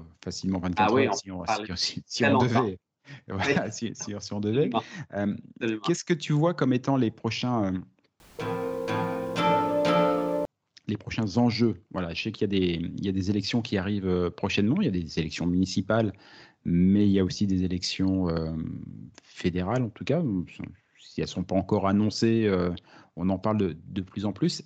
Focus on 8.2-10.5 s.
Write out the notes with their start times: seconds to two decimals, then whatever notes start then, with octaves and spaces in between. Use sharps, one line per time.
8.39 A2 F3 C4 A#4
8.88 A2 F3 C4
9.36 F3 A#3 D4 A4 C5
9.53 D5
9.69 D5
9.85 F3 A#3 D4 A4 C5
10.00 C5
10.17 D5